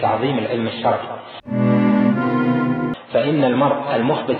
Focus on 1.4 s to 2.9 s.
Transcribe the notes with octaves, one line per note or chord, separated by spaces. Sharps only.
B2 G#3 D4
C3 D#3 B3 F4